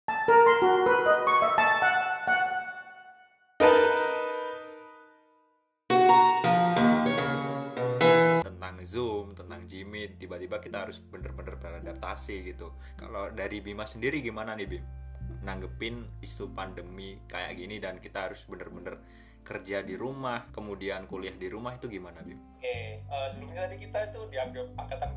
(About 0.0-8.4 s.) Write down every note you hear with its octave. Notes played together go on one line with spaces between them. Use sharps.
A5
A#4
C6
F#4
B4
D#5
C#6
E5
A5
F#5
F#5
D#4 A#4 B4 A5
F#4
A#5
F3
D#2
C#5
C#3
B2
E3